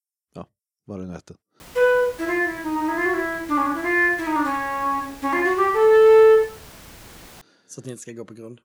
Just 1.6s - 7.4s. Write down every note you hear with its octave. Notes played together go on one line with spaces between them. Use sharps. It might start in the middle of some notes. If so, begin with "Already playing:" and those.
B4
E4
F4
E4
D#4
D#4
E4
F4
F#4
E4
D4
C#4
D4
E4
F4
E4
D#4
D4
C#4
C#4
F4
F#4
G4
A4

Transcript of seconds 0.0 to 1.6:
ja, vad det nu hette.